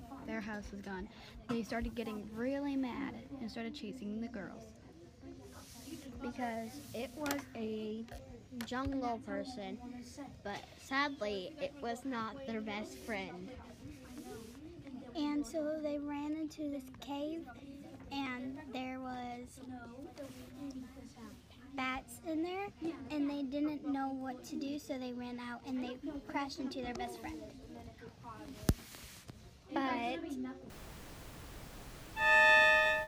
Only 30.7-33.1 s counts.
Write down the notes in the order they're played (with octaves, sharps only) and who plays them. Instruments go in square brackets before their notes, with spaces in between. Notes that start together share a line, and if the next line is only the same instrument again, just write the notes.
[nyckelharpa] D#5 A5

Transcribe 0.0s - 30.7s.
their house was gone. They started getting really mad and started chasing the girls. because it was a jungle person, but sadly, it was not their best friend. So they ran into this cave, and there was bats in there, and they didn't know what to do, so they ran out and they crashed into their best friend. But